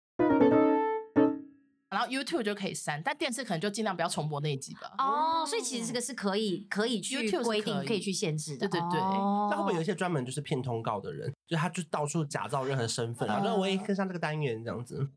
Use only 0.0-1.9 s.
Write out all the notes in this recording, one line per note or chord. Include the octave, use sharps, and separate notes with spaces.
D#4 F4 B4
C#4 D#4 A#4
B3 C#4 A4
C#4 D#4 A4
C#4 D#4 A4